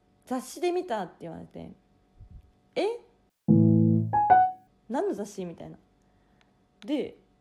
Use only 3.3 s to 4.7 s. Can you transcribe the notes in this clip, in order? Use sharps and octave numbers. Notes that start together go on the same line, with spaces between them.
A2 E3
G#5
F#5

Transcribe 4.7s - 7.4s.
何の雑誌?」みたいな。で